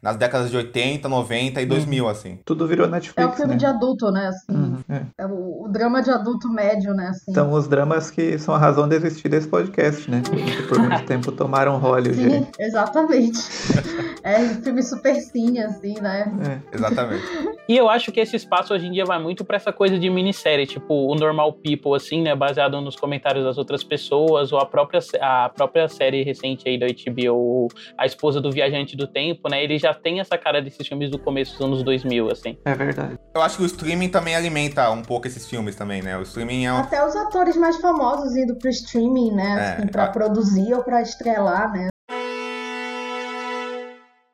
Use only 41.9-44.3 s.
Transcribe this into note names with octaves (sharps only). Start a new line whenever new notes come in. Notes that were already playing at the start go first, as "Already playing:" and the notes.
B3 A4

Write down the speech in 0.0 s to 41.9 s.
nas décadas de 80, 90 e 2000, assim. Tudo virou Netflix, É o filme né? de adulto, né? Assim. Uhum, é. É o, o drama de adulto médio, né? Assim. São os dramas que são a razão de existir desse podcast, né? Que por muito tempo tomaram Hollywood. Sim, exatamente. é um filme super sim, assim, né? É. Exatamente. E eu acho que esse espaço hoje em dia vai muito pra essa coisa de minissérie, tipo o Normal People, assim, né? Baseado nos comentários das outras pessoas, ou a própria, a própria série recente aí da HBO, A Esposa do Viajante do Tempo, né? Ele já tem essa cara desses filmes do começo dos anos 2000, assim. É verdade. Eu acho que o streaming também alimenta um pouco esses filmes também, né? O streaming é um... Até os atores mais famosos indo pro streaming, né? Assim, É, pra a- produzir ou pra estrelar, né?